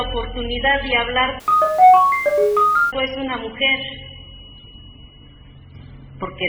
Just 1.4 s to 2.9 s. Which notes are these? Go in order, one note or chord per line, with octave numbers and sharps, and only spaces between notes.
D#6
D#5
F#5
C#6
C7
D5
G#4
D#6
F6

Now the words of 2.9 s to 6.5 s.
pues una mujer, porque